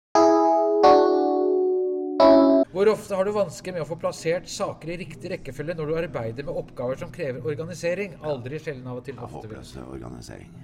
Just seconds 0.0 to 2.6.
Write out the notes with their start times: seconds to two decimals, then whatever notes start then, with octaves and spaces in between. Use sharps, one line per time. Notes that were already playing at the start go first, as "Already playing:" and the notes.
0.15 E4 G#4
0.83 D4 F#4
2.20 C#4 E4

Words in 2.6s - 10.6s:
Hvor ofte har du vansker med å få plassert saker i riktig rekkefølge når du arbeider med oppgaver som krever organisering? Aldri, sjelden av og til. Ofte. Håpløs organisering.